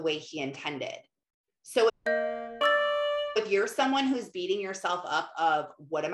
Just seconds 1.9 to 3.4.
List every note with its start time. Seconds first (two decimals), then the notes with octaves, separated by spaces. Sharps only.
2.06 A#3 D#5 G6
2.61 D5 C#6 E6 A6